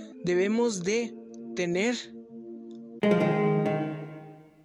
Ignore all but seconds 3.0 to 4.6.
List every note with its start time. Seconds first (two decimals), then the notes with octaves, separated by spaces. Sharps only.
3.03 G#3
3.11 F3
3.20 D#3 G#3
3.66 D#3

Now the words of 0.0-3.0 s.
debemos de tener